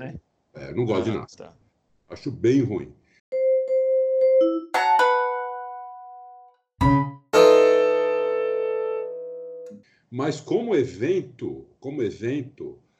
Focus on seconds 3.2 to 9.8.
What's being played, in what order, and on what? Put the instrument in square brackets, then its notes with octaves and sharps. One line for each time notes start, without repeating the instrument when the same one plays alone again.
[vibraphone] C5
C5
C5
E4
[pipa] F#3 [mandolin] F#5 A5 A#5
[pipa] B4 [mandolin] F#5
[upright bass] C#3 [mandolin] B5
[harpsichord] E3 D#4 F4 [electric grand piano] A4 D5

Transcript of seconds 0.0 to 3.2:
né? É, não gosto ah, de NASCAR. Tá. Acho bem ruim.